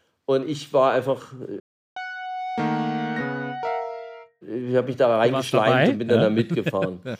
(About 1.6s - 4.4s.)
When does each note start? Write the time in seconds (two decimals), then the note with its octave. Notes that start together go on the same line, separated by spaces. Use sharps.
1.96 F#5
2.58 D#3 A3 A#3
3.16 C#3 B3 A#6
3.63 A#4 E5 F5